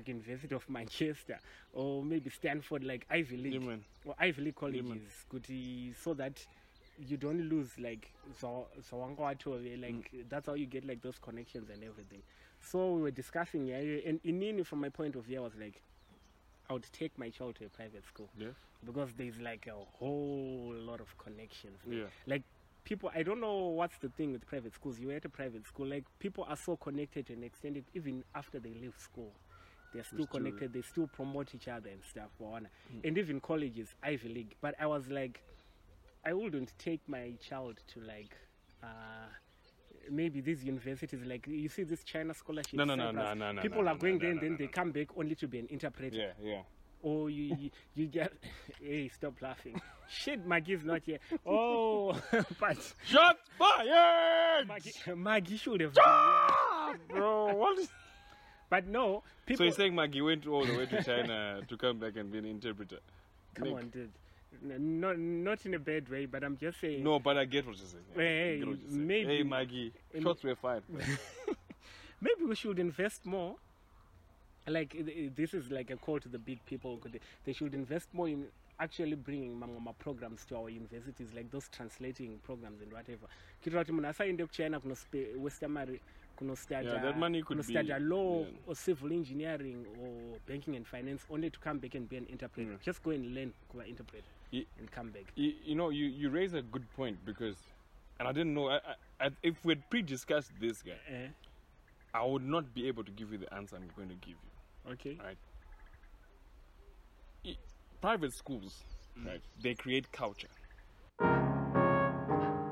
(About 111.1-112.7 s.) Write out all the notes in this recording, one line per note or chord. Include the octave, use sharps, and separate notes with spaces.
C#2 C3 F3 G#3 A#4
C#2 C3 F3 G#3 C#5
G2 D#3 G#3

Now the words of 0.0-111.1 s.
kuuniversity of manchester or maybe stanford like ivy league man. or ivy league colleges kuti so that you don't lose like zvawanga watove like mm. that's how you get like those connections and everything so we were discussing yeah, and inini from my point of view I was like i would take my child to a private school Yeah. because there's like a whole lot of connections Yeah. like people i don't know what's the thing with private schools you're at a private school like people are so connected and extended even after they leave school they're still It's true. connected they still promote each other and stuff. Hmm. and even colleges ivy league but i was like i wouldn't take my child to like uh maybe these universities like you see this china scholarship No, no, no, no, no, no, people no, are no, going no, there and then they come back only to be an interpreter Yeah, yeah. or you you, you get hey stop laughing shit maggie's not here oh but Shots fired! maggie, maggie should have. Ah, bro, what is... but no people. So you're saying Maggie went all the way to China to come back and be an interpreter? come Nick. on dude not not in a bad way but i'm just saying No, but I get what you're saying. Hey, you're saying. maybe- Hey, Maggie, shots were fired. maybe we should invest more like this is like a call to the big people they should invest more in actually bringing mamwe programs to our universities like those translating programs and whatever kuitira kuti munhu asaende kuchina kunowesta mari Yeah, that money could kunostata law yeah. or civil engineering or banking and finance only to come back and be an interpreter Mm. just go and learn kuva interpreter Ye- and come back you, you know, you, you raise a good point because, and I didn't know, I, I, if we'd pre discussed this guy, Eh, I would not be able to give you the answer I'm going to give you. okay Right? Private schools, right, they create culture.